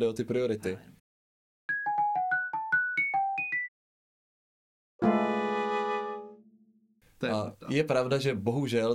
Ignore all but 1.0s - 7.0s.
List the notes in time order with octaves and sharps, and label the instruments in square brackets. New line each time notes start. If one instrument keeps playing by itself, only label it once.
[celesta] G#6
G#5
G#5
F#5
F#6
A5
F#6
C#7
G5
D#7
B6
[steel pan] G#3 A3 F4 [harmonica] G#4 B4 D5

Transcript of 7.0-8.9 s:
To je, a pravda. je pravda, že bohužel